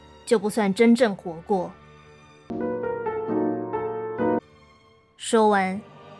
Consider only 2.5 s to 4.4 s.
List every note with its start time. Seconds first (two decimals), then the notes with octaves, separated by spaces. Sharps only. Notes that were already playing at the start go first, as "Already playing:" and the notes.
Already playing: A#2 F#3 A#3 D#4
2.61 B4
2.83 A#4
3.06 A4
3.28 A#2 F#3 A#3 D#4
3.73 A4
4.18 A#2 F#3 A#3 D#4 B4